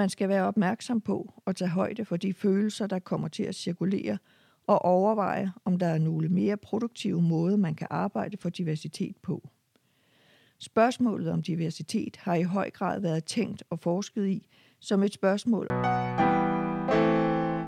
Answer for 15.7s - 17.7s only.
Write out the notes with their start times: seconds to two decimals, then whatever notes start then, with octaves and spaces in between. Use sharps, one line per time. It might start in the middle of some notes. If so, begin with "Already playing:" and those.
Already playing: B2 F#3 B3
15.84 F#5
16.18 E3 G3 B3 G5
16.88 E3 A3 C4